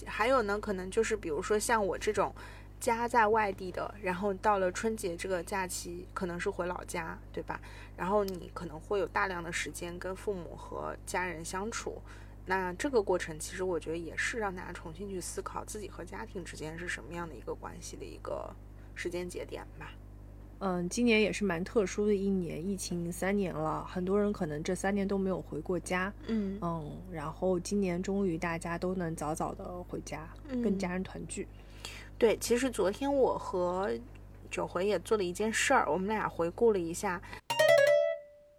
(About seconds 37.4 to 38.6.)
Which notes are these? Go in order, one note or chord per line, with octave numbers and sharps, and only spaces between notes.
A#5
D#5
E5
C#5
E5